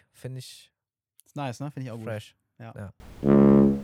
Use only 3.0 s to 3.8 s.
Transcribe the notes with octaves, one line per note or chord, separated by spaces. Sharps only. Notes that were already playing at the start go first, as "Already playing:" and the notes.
C#2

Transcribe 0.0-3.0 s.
Finde ich Ist nice, ne? Finde ich auch gut. fresh.